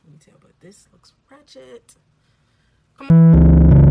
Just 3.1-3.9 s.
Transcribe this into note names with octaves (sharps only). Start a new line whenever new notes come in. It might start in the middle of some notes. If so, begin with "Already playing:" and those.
Already playing: E3
C#2
C#3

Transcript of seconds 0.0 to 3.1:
ponytail, but this looks ratchet. Come